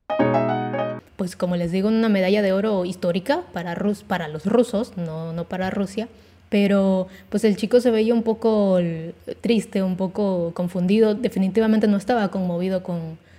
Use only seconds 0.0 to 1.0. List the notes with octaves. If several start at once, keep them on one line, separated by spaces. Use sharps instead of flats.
D#5
B2 G#3 D#4 C#5
E5
F#5
C#5
D#5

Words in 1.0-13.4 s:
pues como les digo, una medalla de oro histórica para, Rus, para los rusos, no, no para Rusia, pero pues el chico se veía un poco triste, un poco confundido, definitivamente no estaba conmovido con,